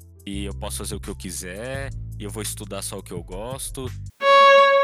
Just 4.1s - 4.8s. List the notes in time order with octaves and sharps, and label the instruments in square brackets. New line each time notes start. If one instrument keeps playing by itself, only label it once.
[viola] C#5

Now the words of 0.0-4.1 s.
e eu posso fazer o que eu quiser, e eu vou estudar só o que eu gosto.